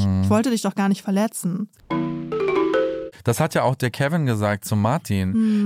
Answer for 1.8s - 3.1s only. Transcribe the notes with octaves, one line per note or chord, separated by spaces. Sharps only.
D#3 F#3 B3 E4
A4
G4
F#4
E4 G4
A4 C5